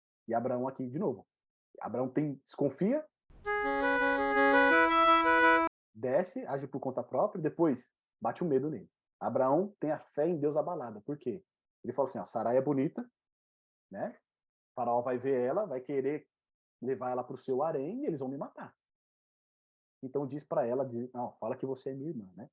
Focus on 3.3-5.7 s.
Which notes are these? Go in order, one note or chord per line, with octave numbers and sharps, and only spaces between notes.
G#4
C#4
B4
C#4
G#4
C#4
B4
E4
E5
E4
B4
E4